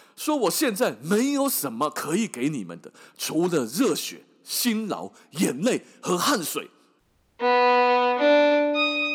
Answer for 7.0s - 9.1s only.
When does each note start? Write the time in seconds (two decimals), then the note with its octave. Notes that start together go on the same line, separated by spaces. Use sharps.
7.41 B3
8.19 D4
8.75 D#6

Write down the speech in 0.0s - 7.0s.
说我现在没有什么可以给你们的，除了热血、辛劳、眼泪和汗水。